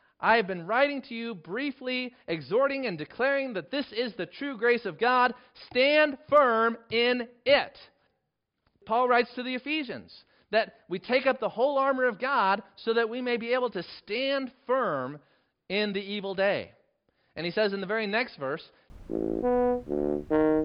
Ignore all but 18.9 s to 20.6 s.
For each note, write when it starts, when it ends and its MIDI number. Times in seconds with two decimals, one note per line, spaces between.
19.10 19.38 33
19.43 19.76 59
19.88 20.17 38
20.31 20.61 51